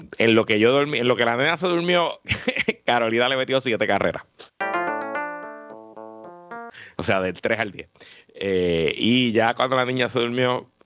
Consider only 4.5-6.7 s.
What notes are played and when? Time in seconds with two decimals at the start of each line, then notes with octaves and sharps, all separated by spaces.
4.61 A2 G3 G4
4.74 F3 F4
4.87 A2 D4
5.01 C#4
5.15 F3 D4
5.43 A3
5.70 A2
5.97 A2
6.24 F3
6.51 A#3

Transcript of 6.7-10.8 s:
O sea, del 3 al 10. Eh, y ya cuando la niña se durmió,